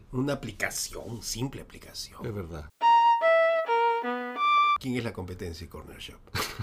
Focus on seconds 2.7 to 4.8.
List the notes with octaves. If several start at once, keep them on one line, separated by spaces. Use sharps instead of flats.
A#5
E5
A#4
B3
D6